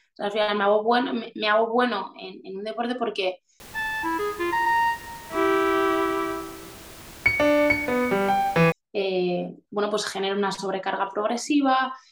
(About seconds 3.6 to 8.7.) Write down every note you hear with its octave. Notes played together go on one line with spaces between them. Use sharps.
A5
E4
G#4
F4
A#5
A#5
E4 G4
C#7
D4
C#7
B3
G3
G5
E3